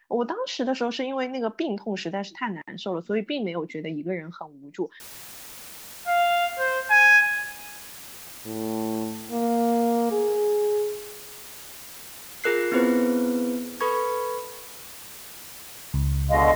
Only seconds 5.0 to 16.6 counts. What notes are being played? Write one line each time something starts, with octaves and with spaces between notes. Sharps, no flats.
F5
C5
G#5
A2
A#3
G#4
F4 G#4 A#4 F#6 C7
B3 C4 E4 G#4 B4 C5
A4 B4 B5 C#6 G#6
C#2
B2 D3 G#3 D#5 F5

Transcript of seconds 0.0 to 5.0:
我当时的时候是因为那个病痛实在是太难受了，所以并没有觉得一个人很无助。